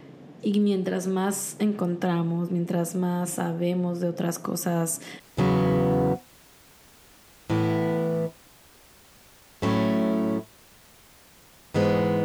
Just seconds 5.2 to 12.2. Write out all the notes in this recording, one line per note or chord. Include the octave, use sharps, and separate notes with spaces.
E2 C#3 F#3 B3 E4
A2 E3 B3 E4
A2 F#3 A3 C#4 E4
G#2 E3 G#3 B3